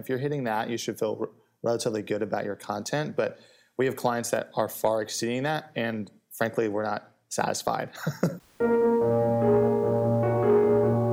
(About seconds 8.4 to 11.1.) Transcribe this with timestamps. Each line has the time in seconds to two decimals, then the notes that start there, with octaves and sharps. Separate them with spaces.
8.60 A#3 A#4
8.81 A#3
9.01 A#2
9.21 A#2
9.41 A#3 G#4
9.61 A#3
9.83 A#2
10.02 A#2
10.22 A#3 F#4
10.43 A#3 G#4
10.63 A#2 G#4
10.83 A#2 F#4